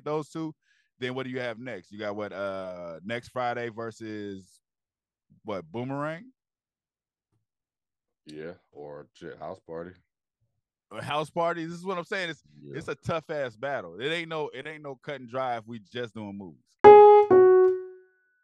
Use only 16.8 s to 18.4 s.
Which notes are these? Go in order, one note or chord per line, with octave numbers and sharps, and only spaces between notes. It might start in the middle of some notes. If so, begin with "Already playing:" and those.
G#4
F#4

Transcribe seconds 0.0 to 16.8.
those two then what do you have next you got what uh next friday versus what boomerang yeah or shit house party house parties. This is what I'm saying. It's Yeah. it's a tough ass battle. It ain't no it ain't no cut and dry if we just doing movies.